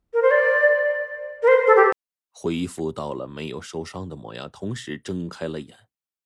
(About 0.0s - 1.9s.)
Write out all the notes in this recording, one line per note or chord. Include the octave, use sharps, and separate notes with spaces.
A#4
C5
D5
A#4
C5
A4
G4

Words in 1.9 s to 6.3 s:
恢复到了没有受伤的模样，同时睁开了眼。